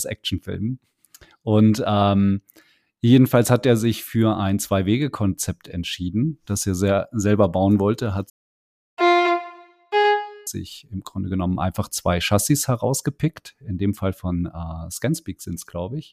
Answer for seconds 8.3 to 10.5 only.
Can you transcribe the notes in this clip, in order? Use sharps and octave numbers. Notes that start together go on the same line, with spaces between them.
F4
G#4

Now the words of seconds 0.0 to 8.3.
Actionfilmen. Und ähm, jedenfalls hat er sich für ein Zwei-Wege-Konzept entschieden, das er sehr, selber bauen wollte, hat